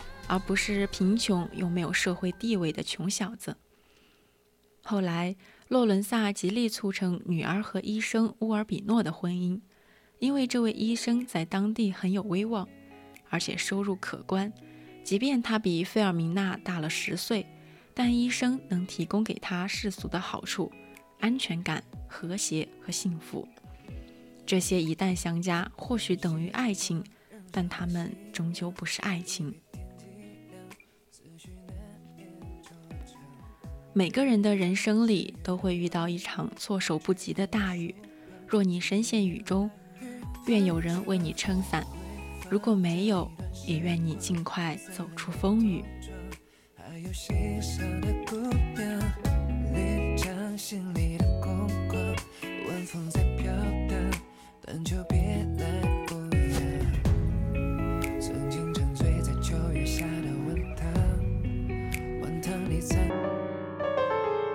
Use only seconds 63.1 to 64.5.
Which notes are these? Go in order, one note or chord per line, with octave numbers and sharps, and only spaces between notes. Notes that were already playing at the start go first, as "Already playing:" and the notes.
Already playing: G2 D#3 F#3 C#5
D5
D5
C#5
C5
A4
G#4